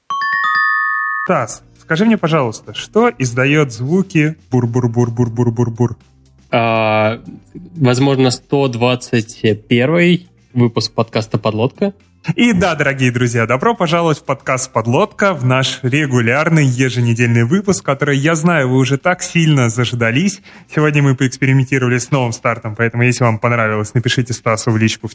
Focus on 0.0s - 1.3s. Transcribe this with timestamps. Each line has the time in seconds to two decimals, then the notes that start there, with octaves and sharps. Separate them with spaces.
0.10 C#6
0.21 A6
0.33 A#6
0.44 D#6
0.55 A6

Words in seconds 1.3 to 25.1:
Стас, скажи мне, пожалуйста, что издает звуки бур-бур-бур-бур-бур-бур-бур? А, возможно, 121 выпуск подкаста «Подлодка». И да, дорогие друзья, добро пожаловать в подкаст «Подлодка», в наш регулярный еженедельный выпуск, который, я знаю, вы уже так сильно заждались. Сегодня мы поэкспериментировали с новым стартом, поэтому если вам понравилось, напишите Стасу в личку в